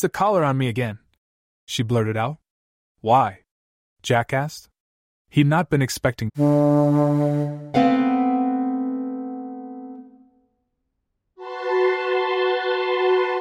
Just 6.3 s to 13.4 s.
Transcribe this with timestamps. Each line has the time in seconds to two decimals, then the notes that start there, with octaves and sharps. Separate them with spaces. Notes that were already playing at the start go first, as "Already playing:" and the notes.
6.36 D3
7.74 A3 B3 C4 B4 F5 F#5
11.35 F#4 B4 A5 C6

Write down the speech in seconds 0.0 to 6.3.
the collar on me again. She blurted out. Why? Jack asked. He'd not been expecting